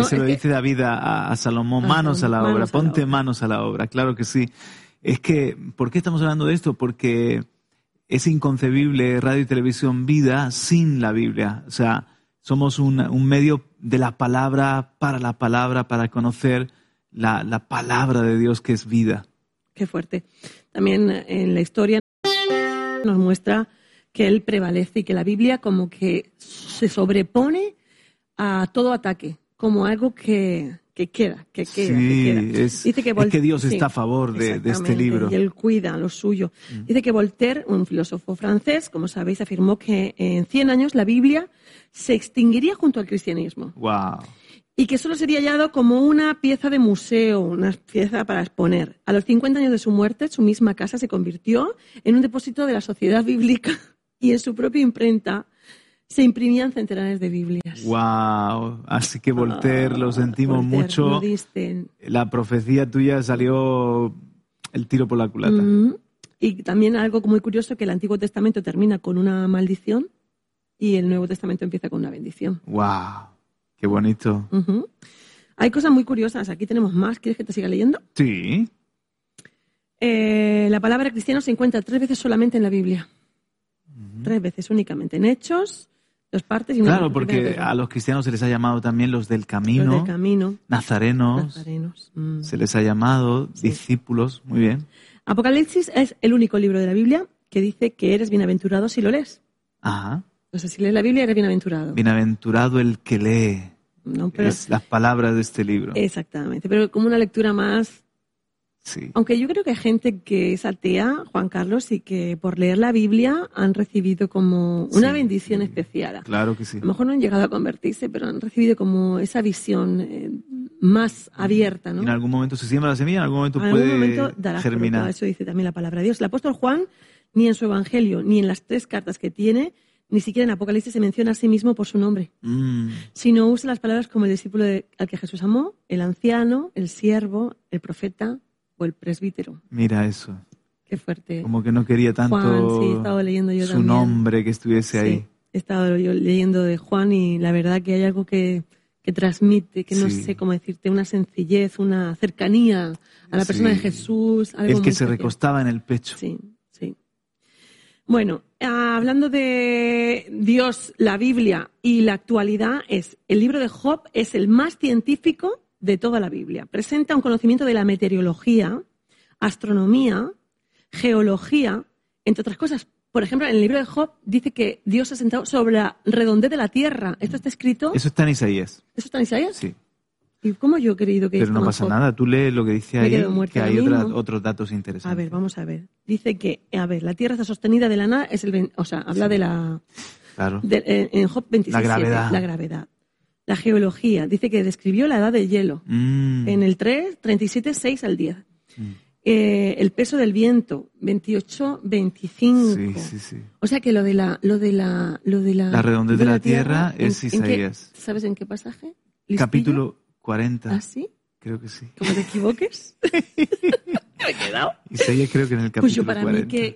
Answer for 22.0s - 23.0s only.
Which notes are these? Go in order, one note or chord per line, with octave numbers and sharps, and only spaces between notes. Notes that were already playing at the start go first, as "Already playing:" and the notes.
G4
C4